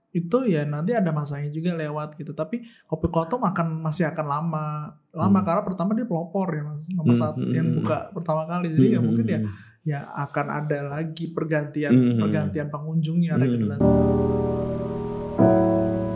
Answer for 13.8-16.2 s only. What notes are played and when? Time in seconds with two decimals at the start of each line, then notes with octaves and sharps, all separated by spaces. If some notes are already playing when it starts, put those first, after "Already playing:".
Already playing: E2 B2 G3 A#3 D4
15.38 A2 F#3 B3 E4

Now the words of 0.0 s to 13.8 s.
itu ya nanti ada masanya juga lewat gitu. Tapi kopi klotok akan masih akan lama, lama Hmm. karena pertama dia pelopor ya mas, nomor Hmm, satu hmm, yang hmm. buka pertama kali. Jadi ya Hmm, mungkin ya hmm, ya akan ada lagi pergantian Hmm. pergantian pengunjungnya Hmm.